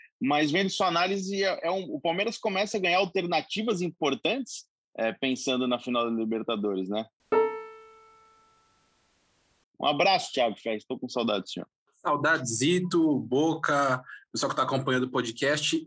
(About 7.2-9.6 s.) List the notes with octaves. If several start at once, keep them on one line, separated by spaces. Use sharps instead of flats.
A4 A#5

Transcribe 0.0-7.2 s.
mas vendo sua análise, é, é um, o Palmeiras começa a ganhar alternativas importantes é, pensando na final da Libertadores, né?